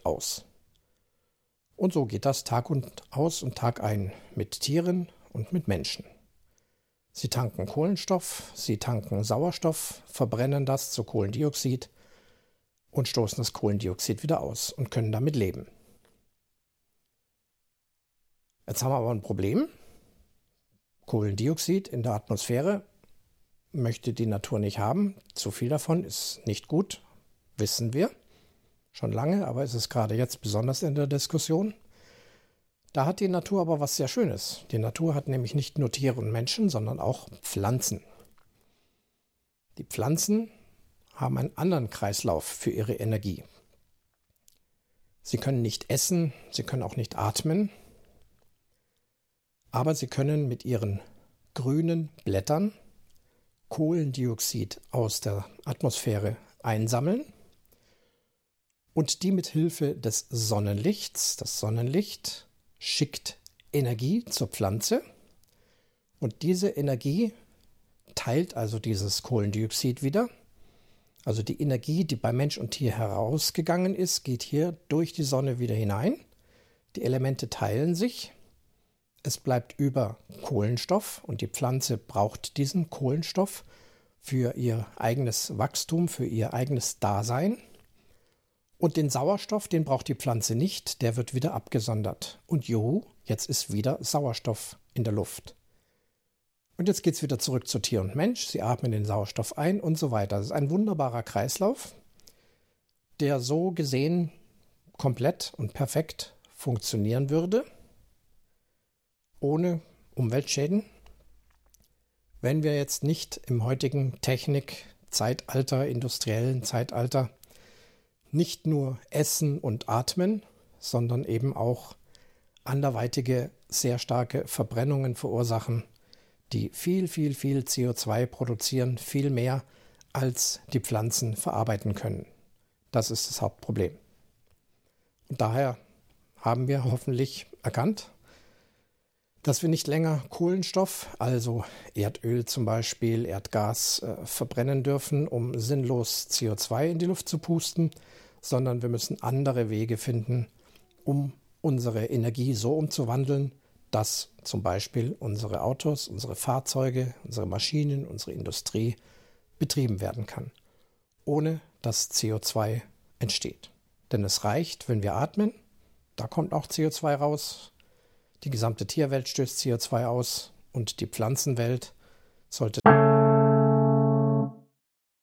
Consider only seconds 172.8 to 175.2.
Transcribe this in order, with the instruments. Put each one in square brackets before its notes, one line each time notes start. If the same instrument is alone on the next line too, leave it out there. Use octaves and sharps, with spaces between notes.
[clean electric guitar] C#3 A3